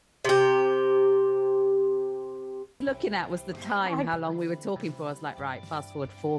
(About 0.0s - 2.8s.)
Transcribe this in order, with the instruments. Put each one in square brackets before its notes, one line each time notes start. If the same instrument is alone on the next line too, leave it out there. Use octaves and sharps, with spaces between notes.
[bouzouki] C3 G4